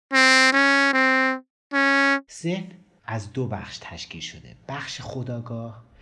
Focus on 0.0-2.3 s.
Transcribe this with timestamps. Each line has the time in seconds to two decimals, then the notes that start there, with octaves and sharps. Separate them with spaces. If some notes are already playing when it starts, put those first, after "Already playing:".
0.13 C4
0.53 C#4
0.93 C4
1.73 C#4